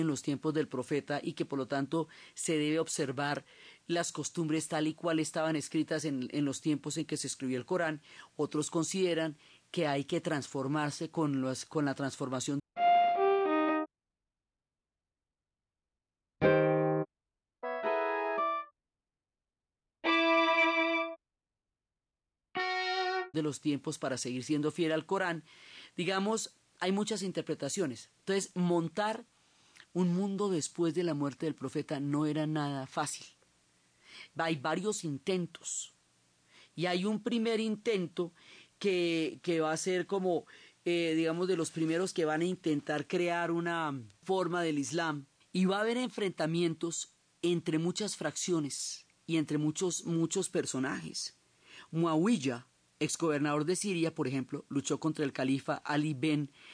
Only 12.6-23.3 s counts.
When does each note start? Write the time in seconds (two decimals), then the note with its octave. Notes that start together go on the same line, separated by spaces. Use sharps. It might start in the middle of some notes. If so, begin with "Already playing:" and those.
12.79 F5
13.19 G4
13.49 D#4
16.42 D#3 G4 C5
17.63 B3 C#5 E5
17.83 E4 G#4 A4 B4 F#5 G#5 A#5
18.38 D5 D6
20.05 E4 D6
22.57 F#4 A#4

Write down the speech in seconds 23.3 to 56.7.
de los tiempos para seguir siendo fiel al Corán. Digamos, hay muchas interpretaciones. Entonces, montar un mundo después de la muerte del profeta no era nada fácil. Hay varios intentos. Y hay un primer intento que, que va a ser como, eh, digamos, de los primeros que van a intentar crear una forma del Islam. Y va a haber enfrentamientos entre muchas fracciones y entre muchos, muchos personajes. Muawiyah, exgobernador de Siria, por ejemplo, luchó contra el califa Ali ben